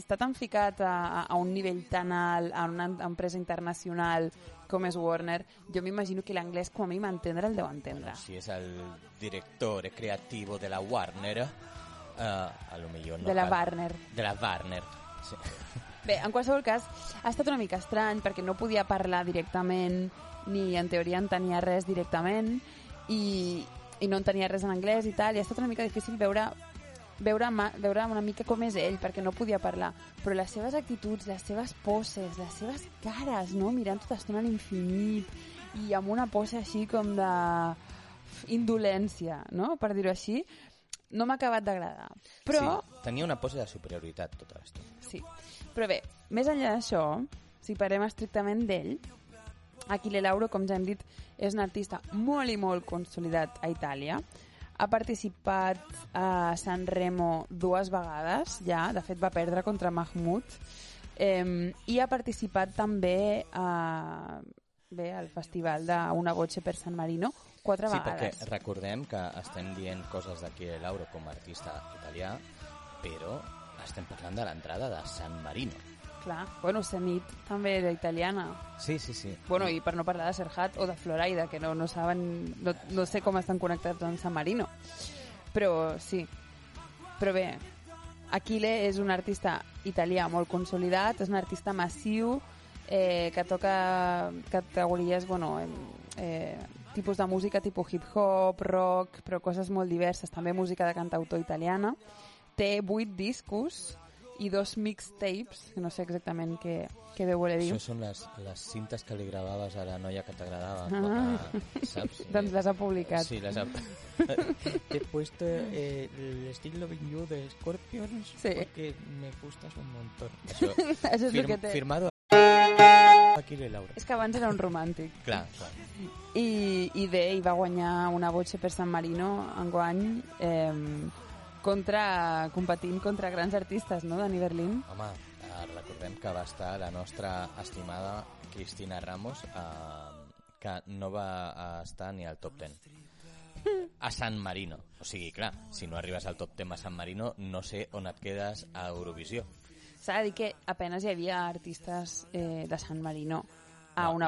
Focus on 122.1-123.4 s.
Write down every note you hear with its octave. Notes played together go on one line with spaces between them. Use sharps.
G#3 G#4
G#3 G#4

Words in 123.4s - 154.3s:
Aquile Laura. És que abans era un romàntic. Clar, clar. I, i bé, i va guanyar una botxa per San Marino enguany eh, contra, competint contra grans artistes no, Dani Berlín. Home, recordem que va estar la nostra estimada Cristina Ramos, eh, que no va estar ni al top 10. A San Marino. O sigui, clar, si no arribes al top 10 a San Marino, no sé on et quedes a Eurovisió. S'ha de dir que apenas hi havia artistes eh, de San Marino a una